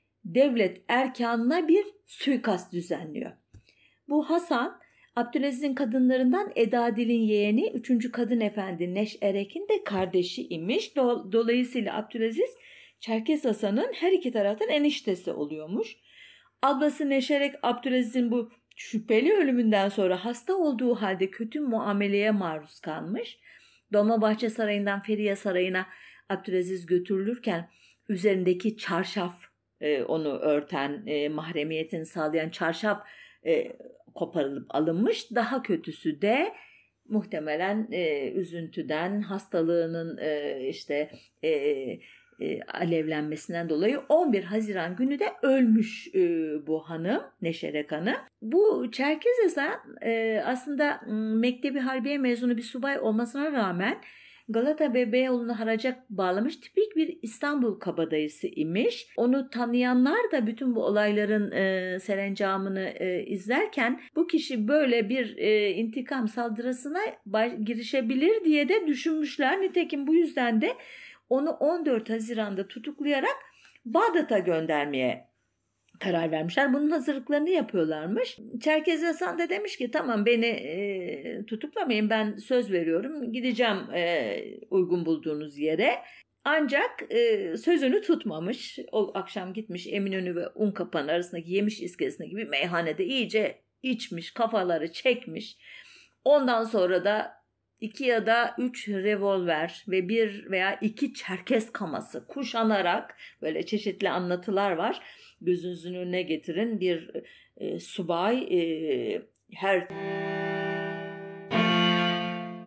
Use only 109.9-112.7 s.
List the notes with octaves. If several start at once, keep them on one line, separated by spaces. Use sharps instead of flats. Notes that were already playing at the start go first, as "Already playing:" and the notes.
Already playing: E3 G3
F3 A3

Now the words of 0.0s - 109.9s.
devlet erkanına bir suikast düzenliyor. Bu Hasan Abdülaziz'in kadınlarından Eda Dil'in yeğeni 3. Kadın Efendi Neş Erek'in de kardeşi imiş. Dolayısıyla Abdülaziz Çerkes Hasan'ın her iki taraftan eniştesi oluyormuş. Ablası Neşerek Abdülaziz'in bu şüpheli ölümünden sonra hasta olduğu halde kötü muameleye maruz kalmış. Dolmabahçe Sarayı'ndan Feriye Sarayı'na Abdülaziz götürülürken üzerindeki çarşaf e, onu örten, e, mahremiyetini sağlayan çarşaf e, koparılıp alınmış. Daha kötüsü de muhtemelen e, üzüntüden, hastalığının e, işte e, e, alevlenmesinden dolayı 11 Haziran günü de ölmüş e, bu hanım Neşerek Hanım. Bu Çerkez Hasan e, aslında Mektebi Harbiye mezunu bir subay olmasına rağmen Galata ve Beyoğlu'nu haraca bağlamış tipik bir İstanbul kabadayısı imiş. Onu tanıyanlar da bütün bu olayların e, serencamını e, izlerken bu kişi böyle bir e, intikam saldırısına baş, girişebilir diye de düşünmüşler. Nitekim bu yüzden de onu 14 Haziran'da tutuklayarak Bağdat'a göndermeye karar vermişler. Bunun hazırlıklarını yapıyorlarmış. Çerkez Hasan da demiş ki tamam beni e, tutuklamayın ben söz veriyorum gideceğim e, uygun bulduğunuz yere. Ancak e, sözünü tutmamış. O akşam gitmiş Eminönü ve Unkapan arasındaki yemiş iskelesine gibi meyhanede iyice içmiş, kafaları çekmiş. Ondan sonra da iki ya da üç revolver ve bir veya iki çerkes kaması kuşanarak böyle çeşitli anlatılar var gözünüzün önüne getirin bir e, subay e, her